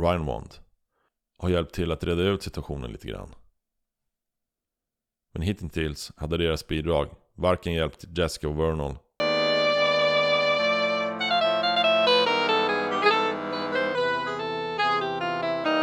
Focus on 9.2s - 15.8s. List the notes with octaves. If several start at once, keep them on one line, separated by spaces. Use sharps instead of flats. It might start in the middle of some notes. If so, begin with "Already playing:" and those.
Already playing: D#2 D#3 G#3 B3 D5
D#2 D#3 G#3 B3
A2 F3 A3
F#5
F5
A2 F3 A3 E5
F5
F5
E5
B4
G#2 E3 G3 B3 A#4
A4
G#4
G4
G#4
G#2 E3 G3 B3 A4
B4
B4
C5
E2 C3 E3 B4
G#4
A4
E2 C3 E3 G#4
G4
F4
E4
E3 G3 A#3 D#4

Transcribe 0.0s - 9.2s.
Reinwand, Har hjälpt till att reda ut situationen lite grann. Men hittills hade deras bidrag varken hjälpt Jessica och Vernal